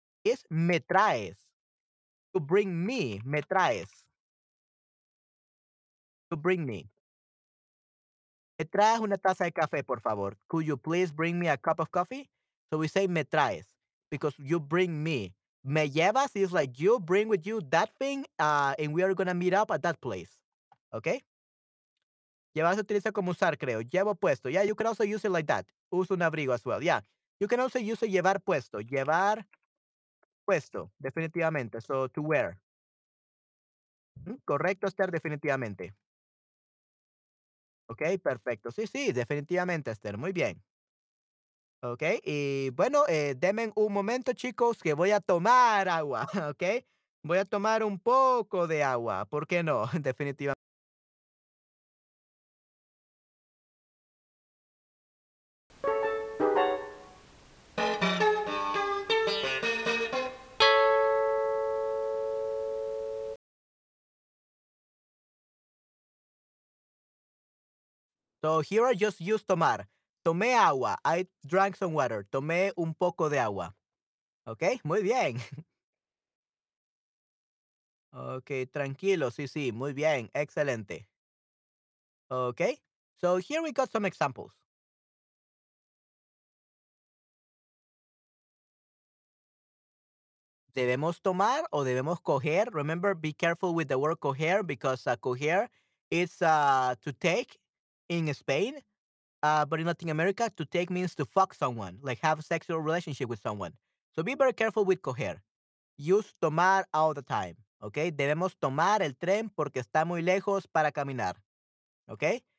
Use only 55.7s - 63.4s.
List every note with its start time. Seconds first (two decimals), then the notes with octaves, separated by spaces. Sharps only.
55.84 A4 C#5
56.03 A4 A5
56.40 D#4 G4 G#4 B4
56.55 C#5 F#5 A5 A#5 C6
57.78 G#3
58.01 F3
58.20 G#4
58.46 G2
58.75 G4
59.10 A4
59.27 G3
59.43 C3
59.63 A3
59.86 A3
60.13 B3
60.60 A4 C#5 B6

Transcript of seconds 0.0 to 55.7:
It's me traes to bring me, me traes, to bring me. Me traes una taza de café, por favor. Could you please bring me a cup of coffee? So we say me traes because you bring me. Me llevas is like you bring with you that thing uh, and we are going to meet up at that place. Okay? Llevar se utiliza como usar, creo. Llevo puesto. Yeah, you can also use it like that. Uso un abrigo as well. Yeah. You can also use llevar puesto. Llevar puesto. Definitivamente. So to wear. Correcto, Esther, definitivamente. Okey, perfecto. Sí, sí, definitivamente, Esther, muy bien. Okey, y bueno, eh, denme un momento, chicos, que voy a tomar agua, ¿okey? Voy a tomar un poco de agua, ¿por qué no? Definitivamente.